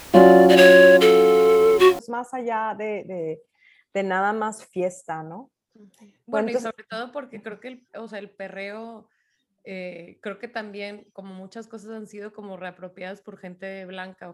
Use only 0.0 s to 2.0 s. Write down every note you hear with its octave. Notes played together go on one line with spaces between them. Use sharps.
F#3 C#4 F4 D5
D5
C#5
A4
F#4